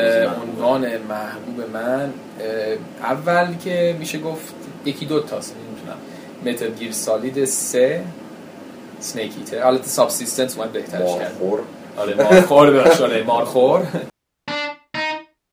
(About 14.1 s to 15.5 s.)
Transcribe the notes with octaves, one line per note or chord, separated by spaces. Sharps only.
D4
D#4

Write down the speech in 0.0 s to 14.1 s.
عنوان محبوب من اول که میشه گفت یکی دو تاست نمی‌تونم Metal Gear Solid سه سنیک ایتر البته سابسیستنس اومد بهترش کرد. مارخور. آره مارخور آره مارخور.